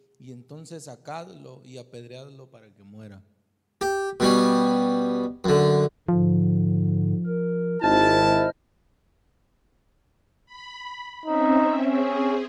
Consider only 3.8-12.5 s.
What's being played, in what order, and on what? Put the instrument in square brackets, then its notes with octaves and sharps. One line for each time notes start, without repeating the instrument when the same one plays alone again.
[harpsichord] G4
B2 G3 C#4
F#2 D3
[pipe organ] G#2 D3 [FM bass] F3
[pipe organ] A#4
[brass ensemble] G#1 E4 A5 [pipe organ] C5 D#5 F6
[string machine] B5
[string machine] C4 C#4 E5 [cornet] D#4
[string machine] C4 G#4 [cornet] C#4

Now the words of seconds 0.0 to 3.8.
Y entonces sacadlo y apedreadlo para que muera.